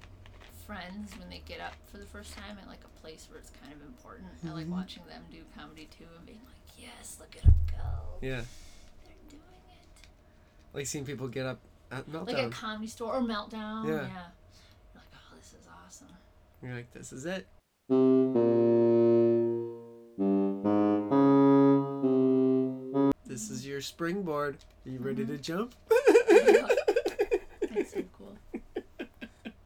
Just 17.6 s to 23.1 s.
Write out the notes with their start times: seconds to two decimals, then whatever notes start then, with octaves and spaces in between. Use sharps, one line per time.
17.90 C3
18.35 A#2
20.18 G2
20.64 G#2
21.11 C#3
22.03 C3
22.94 C#3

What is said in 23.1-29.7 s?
This is your springboard. Are you Mm-hmm. ready to jump? That's so cool.